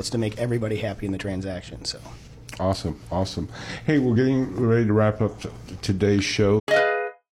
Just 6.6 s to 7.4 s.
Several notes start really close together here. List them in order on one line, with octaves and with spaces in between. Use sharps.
G#4 D#5 F5 B4